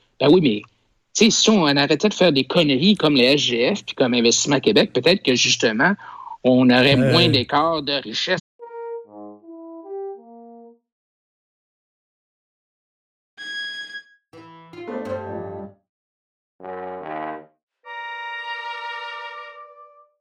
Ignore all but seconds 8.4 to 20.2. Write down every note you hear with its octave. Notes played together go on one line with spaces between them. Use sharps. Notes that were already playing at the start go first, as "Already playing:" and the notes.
A#4
G#2
E4
G4
A#3
G#6
E3
F4
A3 B3 C4 D4
G2 C5
A1 F3
F#2
D#2
A#4 B4 D5 A#5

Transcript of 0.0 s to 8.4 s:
ben oui, mais si on arrêtait de faire des conneries comme les SGF puis comme Investissement Québec, peut-être que justement, on aurait euh, moins d'écart de richesse.